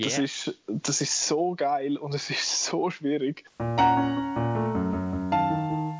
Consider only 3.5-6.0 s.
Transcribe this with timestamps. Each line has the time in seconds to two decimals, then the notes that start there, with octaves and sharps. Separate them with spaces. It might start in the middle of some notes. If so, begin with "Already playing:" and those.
3.60 A#2
3.78 C#4 F#5 A#5
3.97 C#4
4.17 C#4
4.36 A#2
4.55 A3
4.75 F#2
4.93 F#2
5.13 F#2
5.32 D#3 F5 A5
5.50 D#3
5.70 D#3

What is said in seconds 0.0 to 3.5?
das, ist, das ist so geil und es ist so schwierig.